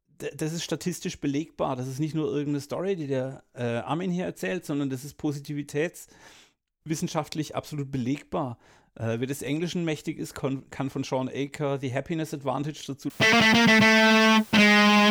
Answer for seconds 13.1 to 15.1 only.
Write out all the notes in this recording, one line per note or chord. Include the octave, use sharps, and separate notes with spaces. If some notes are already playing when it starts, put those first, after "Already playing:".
A3
A#3
A3
A#3
A3
A3
A3
G#3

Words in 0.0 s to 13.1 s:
das ist statistisch belegbar. Das ist nicht nur irgendeine Story, die der äh, Armin hier erzählt, sondern das ist positivitätswissenschaftlich absolut belegbar. Äh, wer des Englischen mächtig ist, kann, kann von Sean Aker The Happiness Advantage dazu